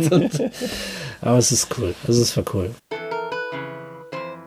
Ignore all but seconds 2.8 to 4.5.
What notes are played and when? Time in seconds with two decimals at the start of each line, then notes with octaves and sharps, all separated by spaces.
2.91 F2 C#3 E3 A4
3.11 A#4
3.32 B4
3.52 F2 C#3 E3
4.12 C#3 E3 C5
4.16 F2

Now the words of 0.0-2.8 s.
Und, aber es ist cool. Es war cool.